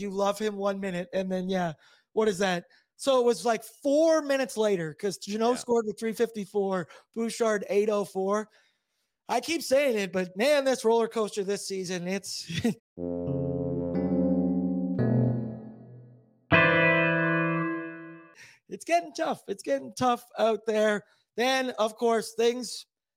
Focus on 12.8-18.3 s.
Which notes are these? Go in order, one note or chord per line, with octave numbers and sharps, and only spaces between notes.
F2
C#3
F#3 C4 C#4
F1 B2 A3
E3 E4 B4 C5 D5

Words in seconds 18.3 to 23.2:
it's getting tough. It's getting tough out there. Then, of course, things